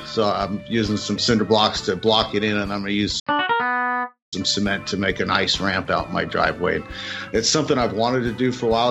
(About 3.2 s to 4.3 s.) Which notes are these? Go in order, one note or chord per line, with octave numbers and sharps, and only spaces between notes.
D4
F#4
A#4
B3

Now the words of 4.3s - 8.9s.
some cement to make a nice ramp out my driveway. It's something I've wanted to do for a while.